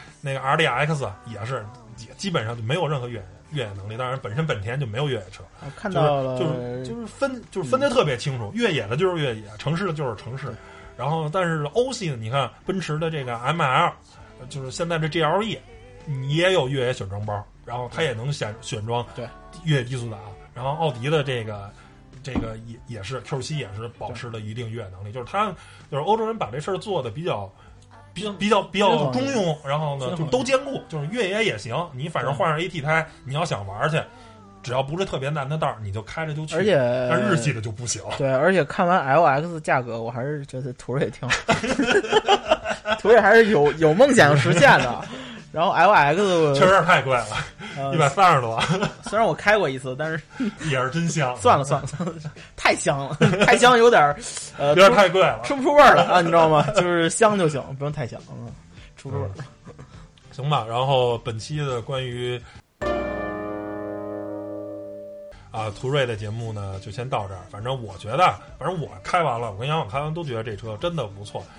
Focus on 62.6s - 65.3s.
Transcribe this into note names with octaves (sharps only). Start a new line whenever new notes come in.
B1 G#2 F4 D5